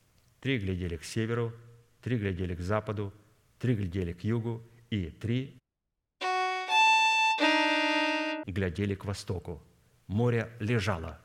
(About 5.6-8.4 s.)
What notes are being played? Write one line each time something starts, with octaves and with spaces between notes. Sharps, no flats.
F#4
A5
D4 D#4